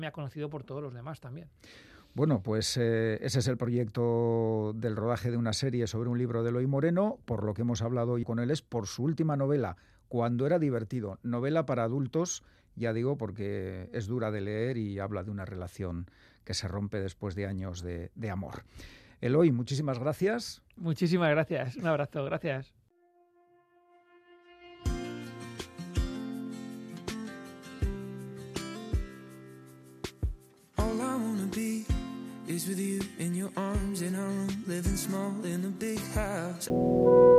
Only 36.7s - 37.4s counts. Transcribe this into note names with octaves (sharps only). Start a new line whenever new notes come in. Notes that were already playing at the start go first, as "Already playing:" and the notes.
Already playing: E2 B2 F#3 B3
B4